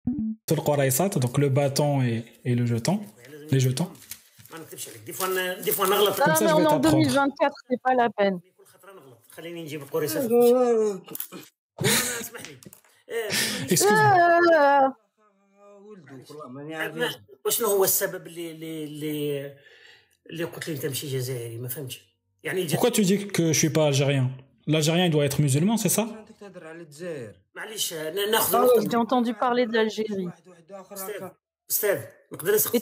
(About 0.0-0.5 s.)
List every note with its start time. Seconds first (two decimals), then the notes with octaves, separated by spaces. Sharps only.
0.07 B3
0.13 D4
0.18 A3